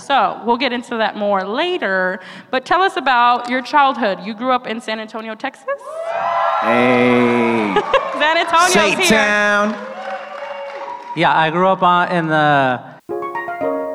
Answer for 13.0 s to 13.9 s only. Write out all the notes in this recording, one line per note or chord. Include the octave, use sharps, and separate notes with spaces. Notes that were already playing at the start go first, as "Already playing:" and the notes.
F4 G#4 C#5
C#6
A#5
F5
C#4 A#4 C#5 D#5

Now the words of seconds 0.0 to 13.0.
So we'll get into that more later. But tell us about your childhood. You grew up in San Antonio, Texas? hey. San Antonio's Say here. town. Yeah, I grew up uh, in the